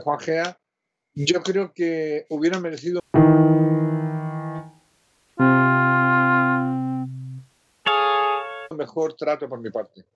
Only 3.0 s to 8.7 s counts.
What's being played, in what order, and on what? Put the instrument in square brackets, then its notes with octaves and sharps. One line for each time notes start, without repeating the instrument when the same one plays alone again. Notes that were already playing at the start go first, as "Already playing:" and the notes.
[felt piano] D#3 E3
[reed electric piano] C3 [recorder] C4 [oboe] F4
[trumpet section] G#4 [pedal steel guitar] A4 C#5 F5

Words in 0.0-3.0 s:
Juan Gea, yo creo que hubieran merecido